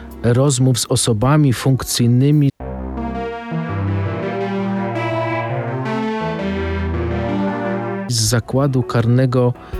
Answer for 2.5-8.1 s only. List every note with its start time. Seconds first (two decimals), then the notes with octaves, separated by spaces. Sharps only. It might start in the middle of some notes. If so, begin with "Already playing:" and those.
2.60 C2
2.78 C2
2.97 A#3
3.15 A#3
3.32 A#3
3.51 E3
3.69 G2
3.87 E3
4.05 A#2
4.23 G3
4.40 G3
4.58 A#2
4.77 A#2
4.95 E4
5.12 A#2
5.30 A#2
5.49 C3
5.67 C3
5.85 A3
6.02 A3
6.21 E2
6.39 G3
6.57 E2
6.75 E2
6.93 A#2
7.11 G3
7.28 D4
7.47 A#2
7.65 G3
7.82 G3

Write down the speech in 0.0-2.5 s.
rozmów z osobami funkcyjnymi